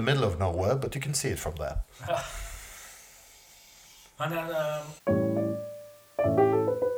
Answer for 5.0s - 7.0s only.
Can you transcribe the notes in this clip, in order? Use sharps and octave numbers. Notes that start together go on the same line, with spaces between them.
A2 E3 G3 C#4 C#5
D5
D5
A2 E3 A3 C#4 E5
G4
A4
B4
B4